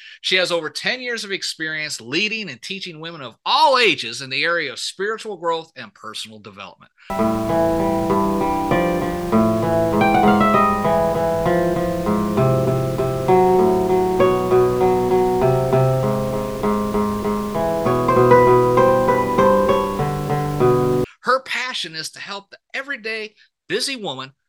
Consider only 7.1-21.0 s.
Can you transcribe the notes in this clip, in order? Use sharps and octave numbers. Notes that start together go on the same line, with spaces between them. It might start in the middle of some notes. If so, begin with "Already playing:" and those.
Already playing: G3 E5
A2
E3
G3
G2
G3
F3 D5
F3
A2
E3
G#2
G5
F#5
G#2 F5
E5
G3 D#5
E3
E3
F3
F3
G#2
C3
C3
C3
F#3
A2
F#3
B2 C#5
B2
F#3
F#3
C3
C3
G#2
G#2
G#2
G#2
G#2
E3
B2 C#5
C5
B2
B4
B2
G3 C5
G2 B4
G2 C5
G2 C#5
D3
D3
B2